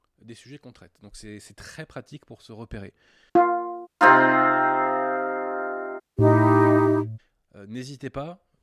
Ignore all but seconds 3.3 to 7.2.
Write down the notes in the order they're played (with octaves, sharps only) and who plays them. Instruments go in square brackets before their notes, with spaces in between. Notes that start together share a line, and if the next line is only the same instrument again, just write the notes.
[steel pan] F4
[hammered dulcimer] C3 C4 D#4 F4
[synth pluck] A2 [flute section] D#4 E4 G4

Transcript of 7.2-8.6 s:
N'hésitez pas,